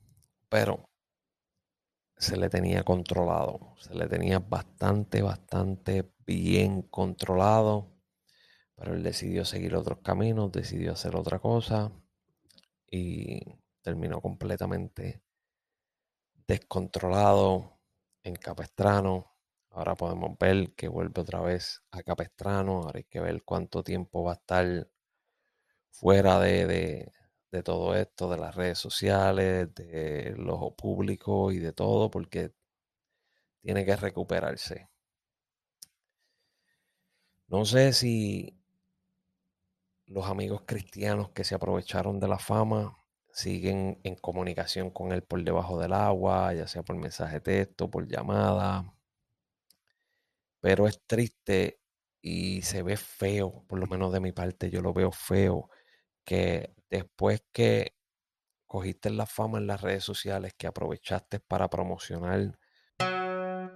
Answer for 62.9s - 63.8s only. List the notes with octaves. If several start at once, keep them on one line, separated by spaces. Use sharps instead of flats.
F#3